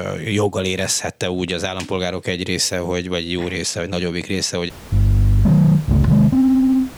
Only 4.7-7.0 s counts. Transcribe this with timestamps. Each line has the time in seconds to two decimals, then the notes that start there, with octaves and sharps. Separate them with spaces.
4.92 G1
5.45 D#3 E3 F#3 A3
5.88 G1 C#2 A3
6.07 C3 D#3 F#3 G#3
6.32 C4 C#4